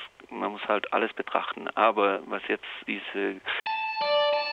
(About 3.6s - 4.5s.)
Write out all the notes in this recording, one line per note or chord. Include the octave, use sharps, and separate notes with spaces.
A5
D5
A5